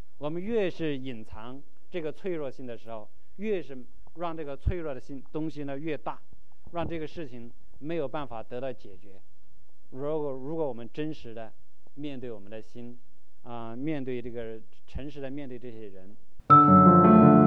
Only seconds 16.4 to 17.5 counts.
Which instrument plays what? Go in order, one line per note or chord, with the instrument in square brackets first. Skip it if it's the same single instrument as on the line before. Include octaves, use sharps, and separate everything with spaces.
[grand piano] D3 [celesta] E6
[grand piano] F#2
F3
A3
D3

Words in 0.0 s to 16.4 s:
我们越是隐藏。这个脆弱性的时候，越是让这个脆弱的心东西呢越大，让这个事情没有办法得到解决。如果如果我们真实的面对我们的心，啊，面对这个诚实的面对这些人，